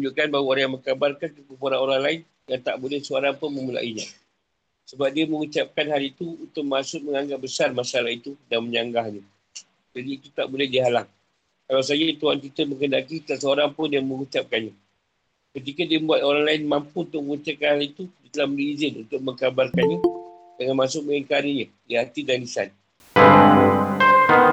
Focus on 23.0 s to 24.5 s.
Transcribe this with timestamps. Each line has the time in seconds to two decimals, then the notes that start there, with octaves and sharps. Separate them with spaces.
23.16 G2 D3 G#3 C4 B4
24.00 C5
24.29 D#3 B3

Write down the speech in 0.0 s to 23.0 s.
menunjukkan bahawa orang yang mengkabarkan kepada orang lain yang tak boleh suara pun memulainya. Sebab dia mengucapkan hal itu untuk masuk menganggap besar masalah itu dan menyanggahnya. Jadi itu tak boleh dihalang. Kalau saja Tuhan kita mengendaki tak seorang pun yang mengucapkannya. Ketika dia membuat orang lain mampu untuk mengucapkan hal itu, dia telah beri izin untuk mengkabarkannya dengan masuk mengingkarinya di hati dan lisan.